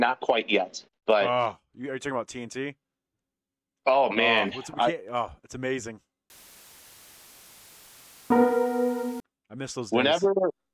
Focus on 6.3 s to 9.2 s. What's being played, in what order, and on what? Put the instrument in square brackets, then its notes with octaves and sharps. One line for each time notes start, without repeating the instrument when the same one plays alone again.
[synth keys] B3 A#4